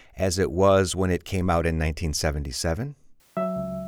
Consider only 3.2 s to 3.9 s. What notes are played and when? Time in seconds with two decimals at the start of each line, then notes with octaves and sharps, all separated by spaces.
3.37 F#3 E5
3.56 C#2